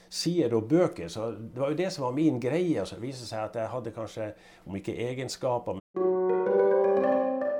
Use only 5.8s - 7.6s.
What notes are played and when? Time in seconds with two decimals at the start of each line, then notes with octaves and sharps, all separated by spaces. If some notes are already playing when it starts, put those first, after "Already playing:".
5.96 F#3 F#4
6.30 A#4
6.46 G3 B4
6.59 B4
6.71 C5
6.84 C#5
6.96 C4 C#5
7.04 D5
7.12 C#5
7.41 D5